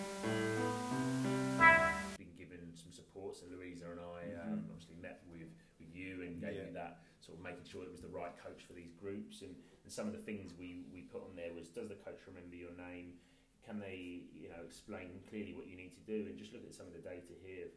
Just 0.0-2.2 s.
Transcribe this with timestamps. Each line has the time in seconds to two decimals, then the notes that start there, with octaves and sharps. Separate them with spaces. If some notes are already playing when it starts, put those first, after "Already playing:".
Already playing: G3
0.23 A2
0.57 B3
0.91 C3
1.24 G3
1.59 D2 E4